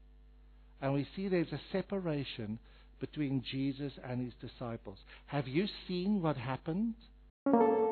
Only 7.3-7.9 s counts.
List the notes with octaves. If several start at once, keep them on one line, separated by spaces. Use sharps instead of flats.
C#4
A#3
A4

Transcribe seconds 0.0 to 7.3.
And we see there's a separation between Jesus and his disciples. Have you seen what happened?